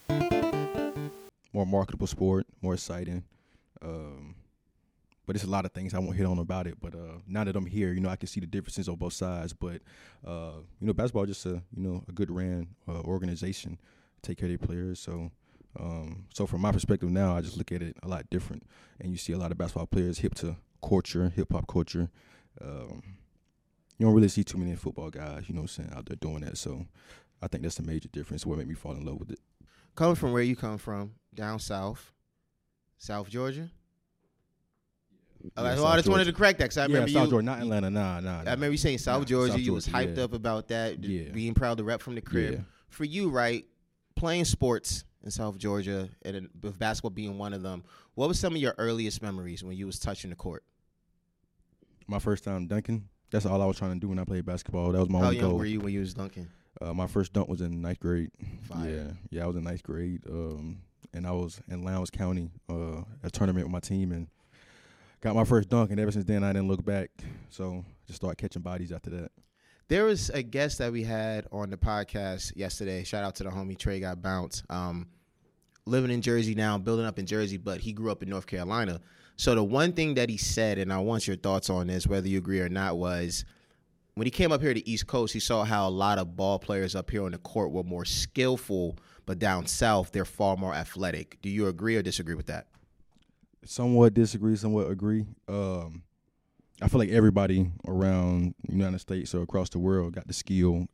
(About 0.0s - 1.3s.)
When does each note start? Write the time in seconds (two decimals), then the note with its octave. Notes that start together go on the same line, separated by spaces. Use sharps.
0.10 D3 E4
0.21 F4
0.31 A3 D4 F4
0.42 E4
0.53 D3 G4
0.75 A3 D4
0.96 D3